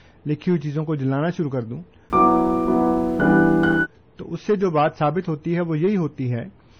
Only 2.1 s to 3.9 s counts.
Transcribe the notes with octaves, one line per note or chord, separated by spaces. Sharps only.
F#3 B3 E4 D6
F#3 B3 E4
E3 G3 B3 D4 F#6
F#6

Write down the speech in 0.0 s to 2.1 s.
لکھی ہوئی چیزوں کو جلانا شروع کر دوں۔